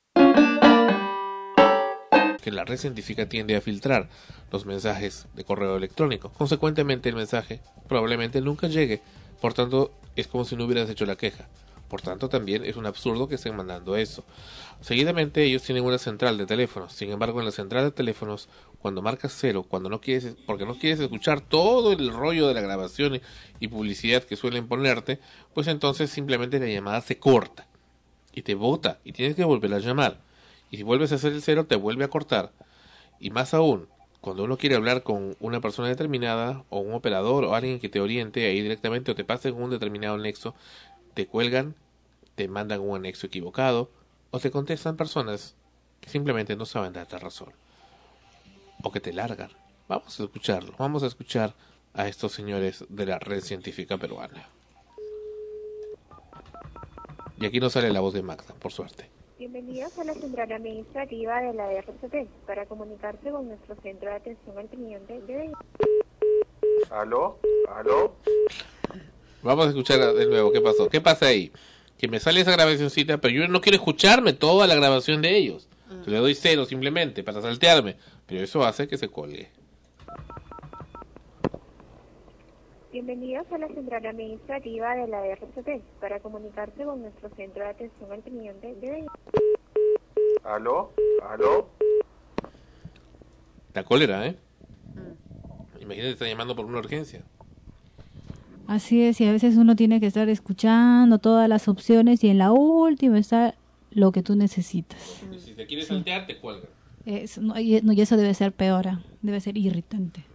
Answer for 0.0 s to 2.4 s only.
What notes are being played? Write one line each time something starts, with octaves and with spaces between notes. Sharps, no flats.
C#4 F4
A#3 D4
A#3 D4 A#4 D5 B5
G3
G4 A4 C#5 A#5 B5
D#4 C5 A5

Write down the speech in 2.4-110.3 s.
que la red científica tiende a filtrar los mensajes de correo electrónico. Consecuentemente, el mensaje probablemente nunca llegue. Por tanto, es como si no hubieras hecho la queja. Por tanto, también es un absurdo que estén mandando eso. Seguidamente, ellos tienen una central de teléfonos. Sin embargo, en la central de teléfonos, cuando marcas cero, cuando no quieres, porque no quieres escuchar todo el rollo de la grabación y- publicidad que suelen ponerte, pues entonces simplemente la llamada se corta y te bota y tienes que volver a llamar. Y si vuelves a hacer el cero, te vuelve a cortar. Y más aún, cuando uno quiere hablar con una persona determinada, o un operador, o alguien que te oriente ahí directamente, o te pasen un determinado nexo, te cuelgan, te mandan un anexo equivocado, o te contestan personas que simplemente no saben darte razón. O que te largan. Vamos a escucharlo, vamos a escuchar a estos señores de la red científica peruana. Y aquí no sale la voz de Magda, por suerte. Bienvenidos a la central administrativa de la RCP. Para comunicarse con nuestro centro de atención al cliente, debe ¿Aló? ¿Aló? Vamos a escuchar de nuevo qué pasó. ¿Qué pasa ahí? Que me sale esa grabacióncita, pero yo no quiero escucharme toda la grabación de ellos. Le doy cero simplemente para saltearme, pero eso hace que se colgue. Bienvenidos a la central administrativa de la RCP. Para comunicarse con nuestro centro de atención al cliente, debe ¿Aló? ¿Aló? La cólera, ¿eh? Imagínate, está llamando por una urgencia. Así es, y a veces uno tiene que estar escuchando todas las opciones y en la última está lo que tú necesitas. Y si te quieres saltear, te cuelgan. Es, no, y, no, y eso debe ser peor, ah, debe ser irritante.